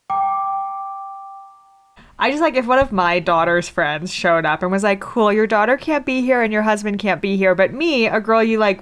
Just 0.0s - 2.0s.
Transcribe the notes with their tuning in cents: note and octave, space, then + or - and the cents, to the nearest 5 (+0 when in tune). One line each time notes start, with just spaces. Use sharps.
G5 +0 A#5 -10 D6 +0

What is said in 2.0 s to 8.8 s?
I just like if one of my daughter's friends showed up and was like, "Cool, your daughter can't be here and your husband can't be here, but me, a girl you like